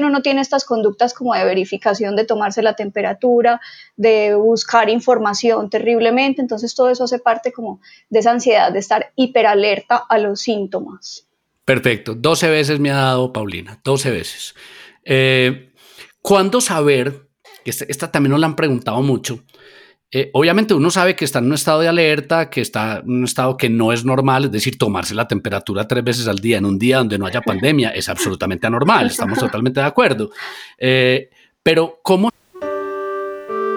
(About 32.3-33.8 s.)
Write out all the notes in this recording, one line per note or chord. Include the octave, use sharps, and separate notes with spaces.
F#4
D4 G4
A3 G4